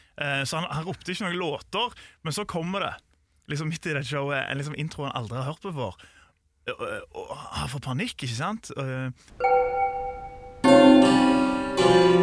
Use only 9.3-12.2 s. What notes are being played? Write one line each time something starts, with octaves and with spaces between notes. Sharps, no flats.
B4 G5
C4 D#4 F4 G4 C#5 F5
G3 C#4
F3 G3 F#4 B4 G#5